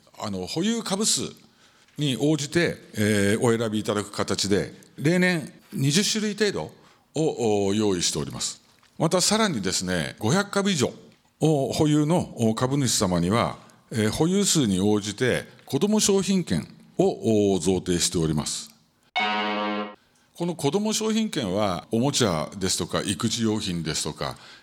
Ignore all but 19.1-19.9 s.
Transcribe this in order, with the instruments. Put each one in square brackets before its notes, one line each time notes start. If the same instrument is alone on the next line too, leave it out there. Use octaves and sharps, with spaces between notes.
[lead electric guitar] G#2 F#5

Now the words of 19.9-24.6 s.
この子ども商品券はおもちゃですとか育児用品ですとか、